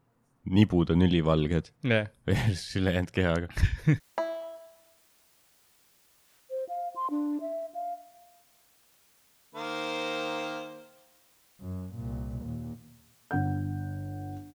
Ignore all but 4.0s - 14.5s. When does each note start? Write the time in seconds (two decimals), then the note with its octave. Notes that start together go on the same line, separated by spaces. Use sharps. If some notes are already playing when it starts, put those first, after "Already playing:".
4.18 E4
6.50 C5
6.69 F5
6.96 C6
7.10 D4
7.41 E5
7.74 F5
9.55 D#3 A#3 C5
11.60 F#2
11.94 C2 A#2
12.44 D#2 A#2
13.31 G1 F#5 G6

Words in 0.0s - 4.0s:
nibud on ülivalged jah, versus ülejäänud kehaga.